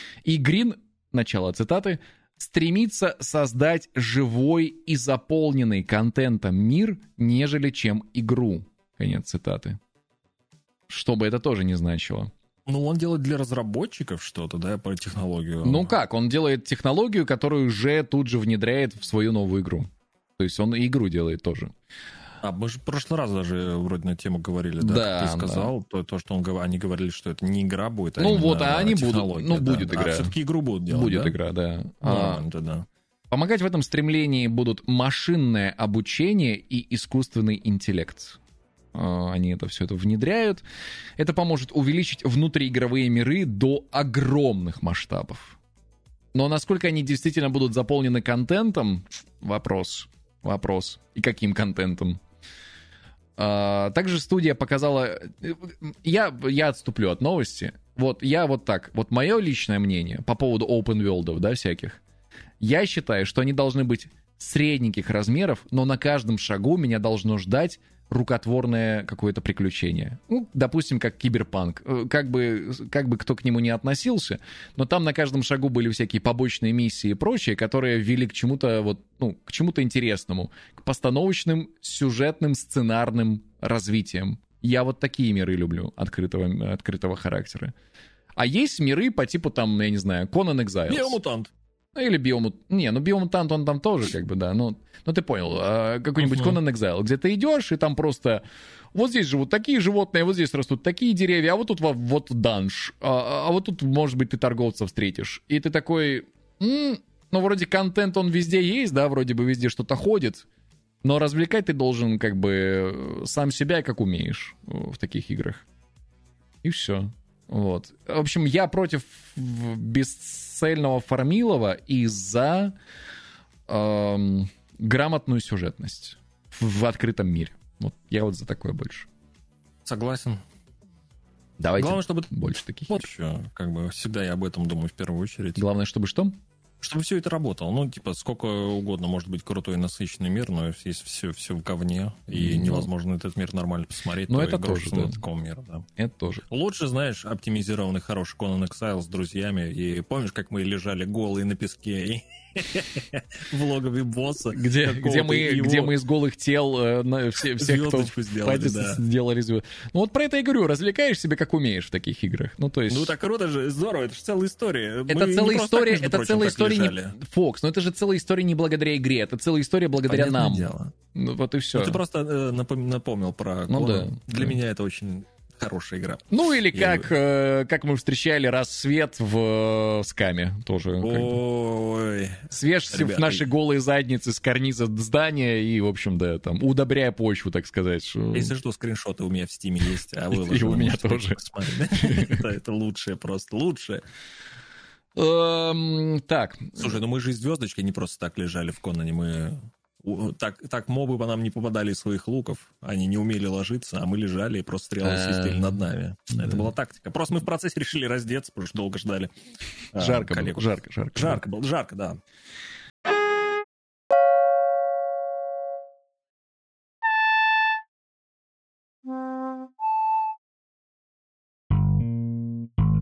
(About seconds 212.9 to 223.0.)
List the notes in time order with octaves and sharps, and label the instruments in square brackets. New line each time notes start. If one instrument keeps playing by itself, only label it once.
[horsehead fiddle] G#4
[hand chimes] C#5 F5
[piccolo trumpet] A5
[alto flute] C4
A5
[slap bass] G1
A#2
G#1